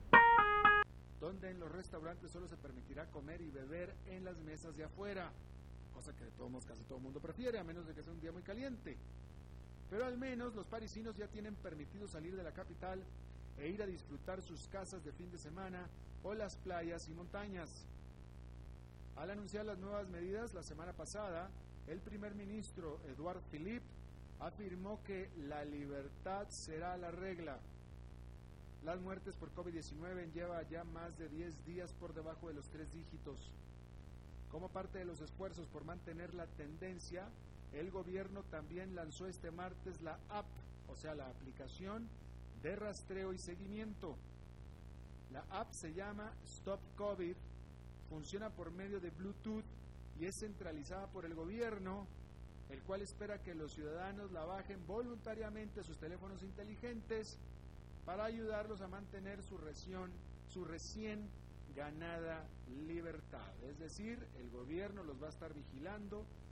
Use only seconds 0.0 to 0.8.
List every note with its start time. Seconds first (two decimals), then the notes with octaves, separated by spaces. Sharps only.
0.13 A#4
0.38 G#4
0.65 G#4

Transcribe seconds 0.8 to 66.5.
donde en los restaurantes solo se permitirá comer y beber en las mesas de afuera, cosa que de casi todo el mundo prefiere, a menos de que sea un día muy caliente. Pero al menos los parisinos ya tienen permitido salir de la capital e ir a disfrutar sus casas de fin de semana o las playas y montañas. Al anunciar las nuevas medidas la semana pasada, el primer ministro Eduard Philippe afirmó que la libertad será la regla. Las muertes por COVID-19 lleva ya más de 10 días por debajo de los tres dígitos. Como parte de los esfuerzos por mantener la tendencia, el gobierno también lanzó este martes la app, o sea, la aplicación de rastreo y seguimiento. La app se llama Stop COVID, funciona por medio de Bluetooth y es centralizada por el gobierno, el cual espera que los ciudadanos la bajen voluntariamente a sus teléfonos inteligentes para ayudarlos a mantener su, recién, su recién ganada libertad. Es decir, el gobierno los va a estar vigilando,